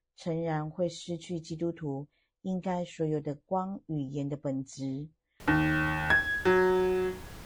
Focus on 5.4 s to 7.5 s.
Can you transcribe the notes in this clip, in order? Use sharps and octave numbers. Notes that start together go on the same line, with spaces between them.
D#2
G#6
F#3